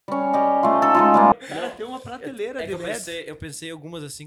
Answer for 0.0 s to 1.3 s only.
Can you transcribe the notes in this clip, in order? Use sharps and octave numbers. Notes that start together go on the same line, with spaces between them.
G3 C#4
G3 G4 D#5
A3 F4
D#4 A4
G#3 D#4 F4
G3 G#3 A#3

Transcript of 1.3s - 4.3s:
O cara tem uma prateleira É de que eu pensei, eu pensei em algumas assim,